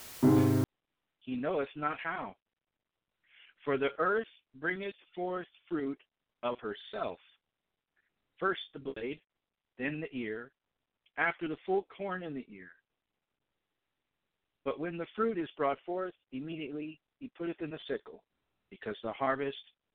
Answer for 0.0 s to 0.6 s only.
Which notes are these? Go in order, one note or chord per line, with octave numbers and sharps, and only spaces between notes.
G#2 C3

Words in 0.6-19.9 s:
He knoweth not how. For the earth bringeth forth fruit of herself. First the blade, then the ear, after the full corn in the ear. But when the fruit is brought forth, immediately he putteth in the sickle, because the harvest